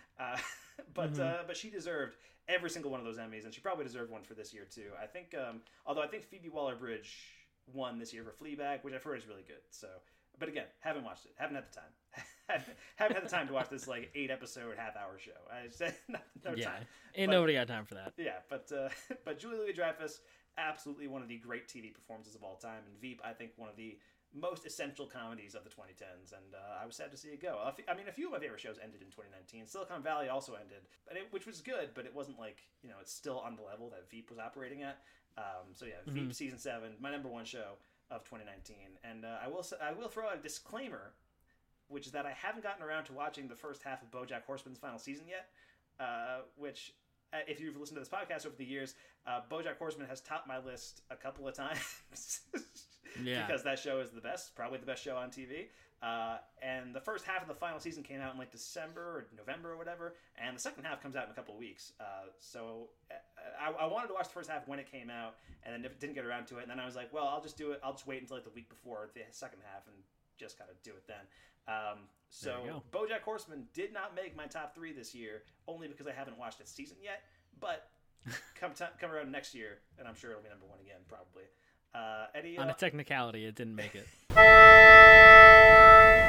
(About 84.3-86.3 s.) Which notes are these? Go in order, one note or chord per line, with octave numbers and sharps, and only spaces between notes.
A4 E5